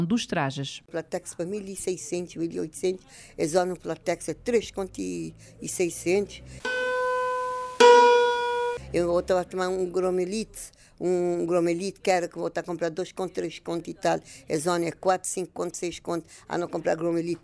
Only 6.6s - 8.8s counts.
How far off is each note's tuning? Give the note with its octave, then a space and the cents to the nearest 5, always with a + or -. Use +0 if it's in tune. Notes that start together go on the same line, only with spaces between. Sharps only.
B4 +35
B4 -40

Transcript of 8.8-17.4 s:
Eu vou estar a tomar um gromelite, um gromelite que era que vou estar a comprar 2 contos, 3 contos e tal. A zona é 4, 5 contos, 6 contos. A não comprar gromelite,